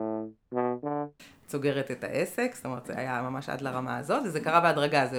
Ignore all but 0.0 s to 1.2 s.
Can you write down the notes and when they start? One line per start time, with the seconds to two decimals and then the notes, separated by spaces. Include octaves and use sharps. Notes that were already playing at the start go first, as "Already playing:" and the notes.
Already playing: A2
0.52 B2
0.83 D3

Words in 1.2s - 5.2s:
סוגרת את העסק, זאת אומרת, זה היה ממש עד לרמה הזאת, וזה קרה בהדרגה, זה